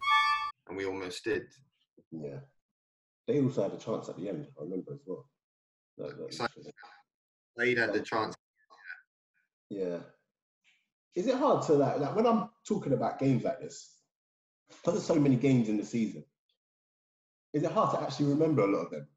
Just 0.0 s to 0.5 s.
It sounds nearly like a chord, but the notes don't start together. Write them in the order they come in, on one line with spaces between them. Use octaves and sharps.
C#6 D6 A5